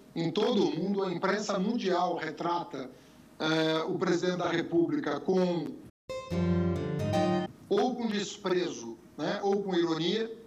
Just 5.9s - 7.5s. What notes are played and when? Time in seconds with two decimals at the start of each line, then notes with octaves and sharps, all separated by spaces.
6.10 C5
6.31 F#2 F3 G3
6.76 D3
6.99 G#2 D#4
7.13 F#3 D#4 F4 D#5 G5